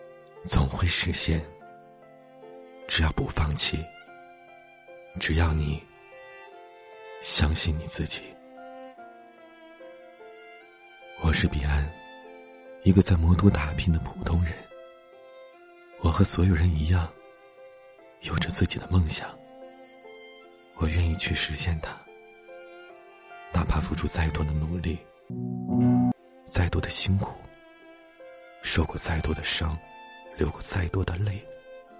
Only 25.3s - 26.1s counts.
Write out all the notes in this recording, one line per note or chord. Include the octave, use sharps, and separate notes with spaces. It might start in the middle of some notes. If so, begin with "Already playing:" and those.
Already playing: B2 F#3
B2 F#3